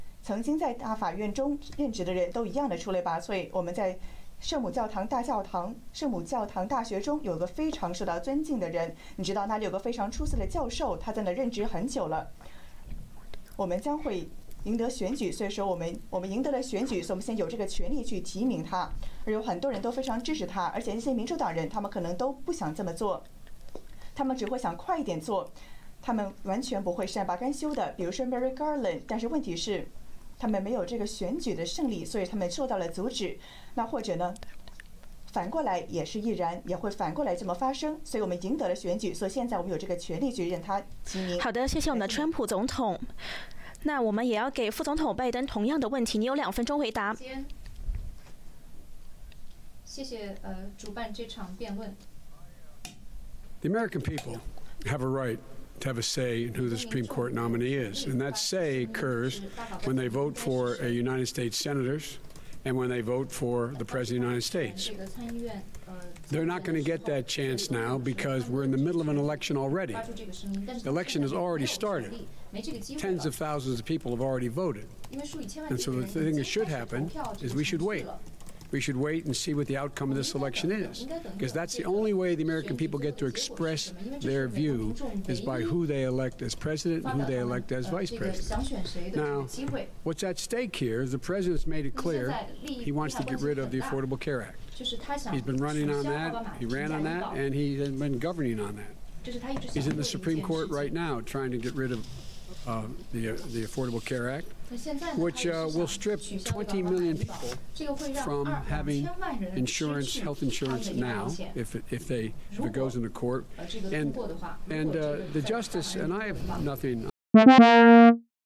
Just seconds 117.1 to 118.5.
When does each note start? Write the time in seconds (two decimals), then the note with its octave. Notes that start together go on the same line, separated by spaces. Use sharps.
117.34 A3
117.46 C4
117.58 A#3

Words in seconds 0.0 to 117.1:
曾经在大法院中任职的人都一样的出类拔萃。我们在。圣母教堂大教堂、圣母教堂大学中有个非常受到尊敬的人，你知道那里有个非常出色的教授，他在那任职很久了。我们将会赢得选举，所以说我们我们赢得了选举，所以我们现在有这个权利去提名他，而有很多人都非常支持他，而且那些民主党人他们可能都不想这么做，他们只会想快一点做，他们完全不会善罢甘休的。比如说 Mary Garland，但是问题是。他们没有这个选举的胜利，所以他们受到了阻止。那或者呢，反过来也是亦然，也会反过来这么发生。所以我们赢得了选举，所以现在我们有这个权利去任他提名。好的，谢谢我们的川普总统。那我们也要给副总统拜登同样的问题，你有两分钟回答。谢谢呃，主办这场辩论。The American people have a right. To have a say in who the Supreme Court nominee is. And that say occurs when they vote for a United States senators and when they vote for the President of the United States. They're not going to get that chance now because we're in the middle of an election already. The election has already started. Tens of thousands of people have already voted. And so the thing that should happen is we should wait we should wait and see what the outcome of this election is. Because that's the only way the American people get to express their view is by who they elect as president and who they elect as vice president. Now, what's at stake here is the president's made it clear he wants to get rid of the Affordable Care Act. He's been running on that, he ran on that, and he's been governing on that. He's in the Supreme Court right now trying to get rid of uh, the, the Affordable Care Act, which uh, will strip 20 million people from having insurance, health insurance now, if it, if they if it goes into court. And and uh, the justice, and I have nothing.